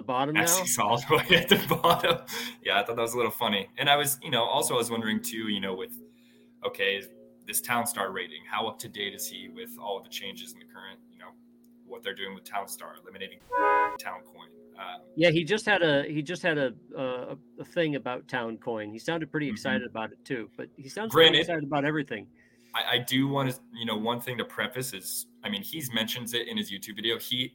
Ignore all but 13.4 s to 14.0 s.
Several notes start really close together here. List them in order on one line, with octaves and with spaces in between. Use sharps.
B4 C#5 D#4 G#4